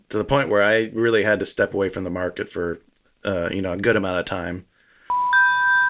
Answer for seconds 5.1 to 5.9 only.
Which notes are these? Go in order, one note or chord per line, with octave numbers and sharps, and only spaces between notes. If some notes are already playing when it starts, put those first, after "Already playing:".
Already playing: B5
G6